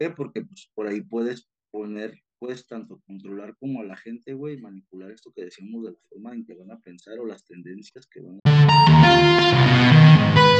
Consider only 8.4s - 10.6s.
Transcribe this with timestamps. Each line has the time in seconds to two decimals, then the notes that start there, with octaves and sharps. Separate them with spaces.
8.46 D3
8.69 A#5
8.87 D#2
9.03 F4
9.39 F4
9.53 C2
9.66 B2
9.92 D#3
10.16 G#2
10.37 B4